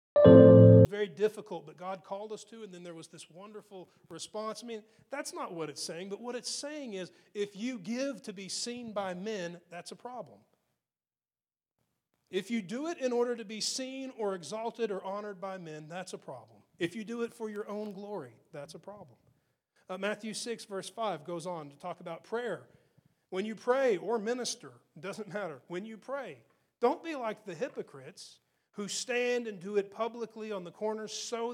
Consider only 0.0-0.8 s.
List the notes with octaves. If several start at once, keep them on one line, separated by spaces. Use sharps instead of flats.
D5
A2 F3 C4 A4 C5